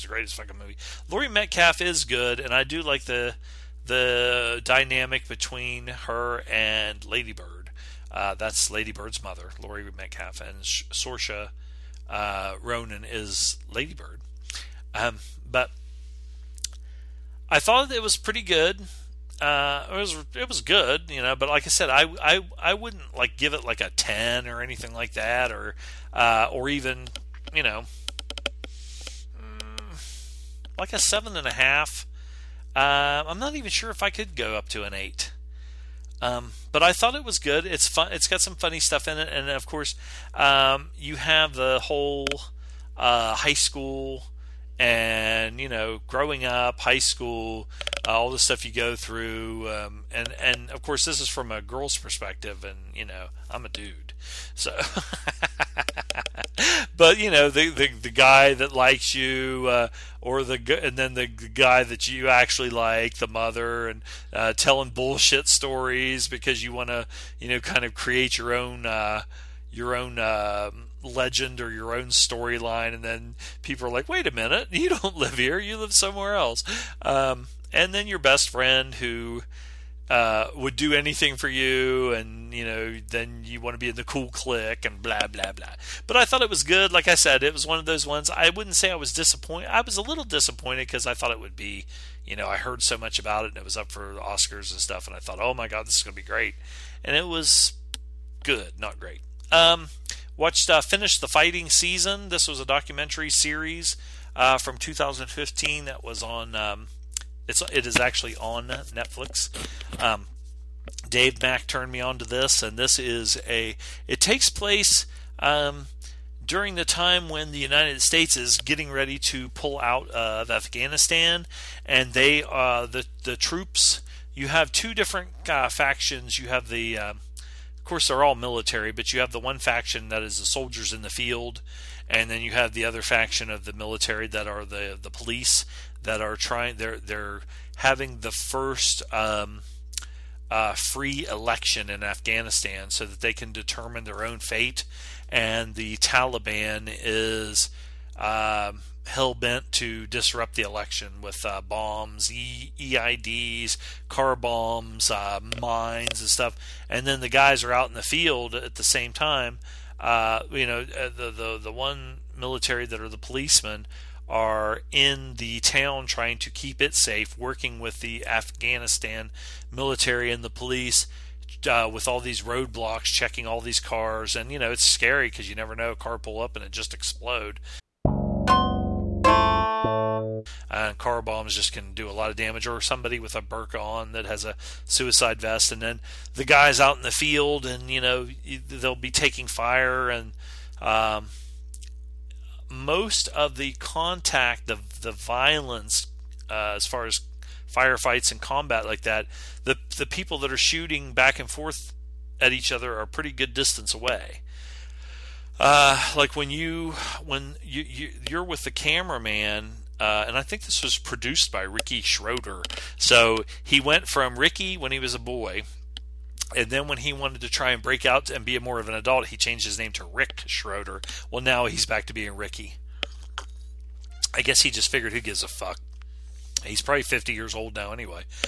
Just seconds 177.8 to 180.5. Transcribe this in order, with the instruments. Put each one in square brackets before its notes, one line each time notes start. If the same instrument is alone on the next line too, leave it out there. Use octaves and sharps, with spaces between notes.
[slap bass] F#1 C#2
[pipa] B3 C6
A3 E4 C5
[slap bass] A2